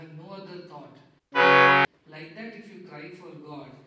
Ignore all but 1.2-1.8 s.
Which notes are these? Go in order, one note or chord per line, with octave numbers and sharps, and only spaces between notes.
C#3 F#3 B4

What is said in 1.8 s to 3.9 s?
like that if you cry for God,